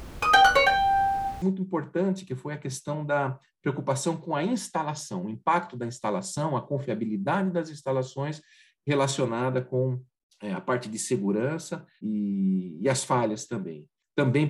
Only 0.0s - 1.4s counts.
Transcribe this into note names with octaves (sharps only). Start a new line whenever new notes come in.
D#6
G5
F#6
C#5
G5